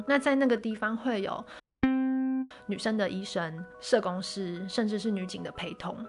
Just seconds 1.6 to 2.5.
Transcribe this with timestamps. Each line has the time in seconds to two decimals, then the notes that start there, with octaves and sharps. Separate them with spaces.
1.83 C4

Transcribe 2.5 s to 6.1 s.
女生的医生、社工师，甚至是女警的陪同。